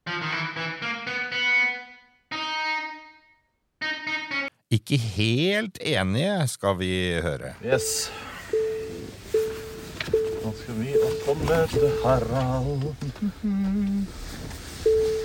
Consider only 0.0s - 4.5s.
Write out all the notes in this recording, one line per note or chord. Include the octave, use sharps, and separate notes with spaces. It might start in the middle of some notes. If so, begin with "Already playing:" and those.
F3
D#3
E3
E3
A#3
B3
B3
D#4
D#4
D#4
C#4